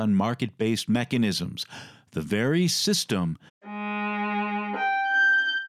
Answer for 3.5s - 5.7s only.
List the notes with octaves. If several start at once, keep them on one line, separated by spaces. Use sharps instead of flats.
G#3
G5
G6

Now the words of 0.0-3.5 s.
on market based mechanisms, the very system